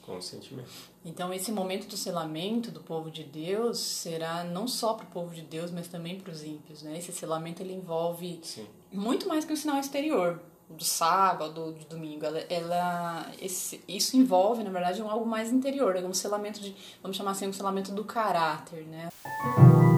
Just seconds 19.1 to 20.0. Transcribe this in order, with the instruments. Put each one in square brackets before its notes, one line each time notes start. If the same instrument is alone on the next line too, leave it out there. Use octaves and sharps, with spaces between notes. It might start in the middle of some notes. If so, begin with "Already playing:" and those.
[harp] A5
B3 C#6
B2 D#3 F3 G3
B5